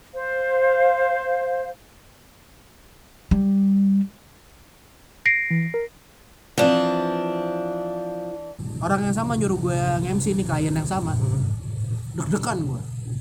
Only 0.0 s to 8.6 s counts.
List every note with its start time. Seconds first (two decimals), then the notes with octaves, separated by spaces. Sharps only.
0.14 C5 F5
3.31 G3
5.26 A#6 C7 D7
5.51 E3
5.74 A#4
6.58 E3 F3 C4 D4